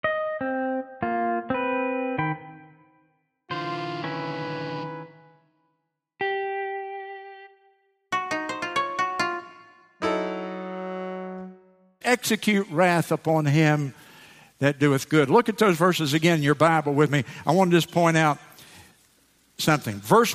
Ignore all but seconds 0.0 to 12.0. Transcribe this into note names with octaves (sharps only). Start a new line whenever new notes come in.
D#5
C4
A#3 F4
C4 B4
D#3 G5 B5
D3 E3 F4 C5
D#3 C#4 E4 B4
G4
F#4
D#4
C5
F4
C#5
F#4
F4
F#3 D#4 E4 A4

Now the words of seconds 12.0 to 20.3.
execute wrath upon him that doeth good. Look at those verses again in your Bible with me. I want to just point out something. Verse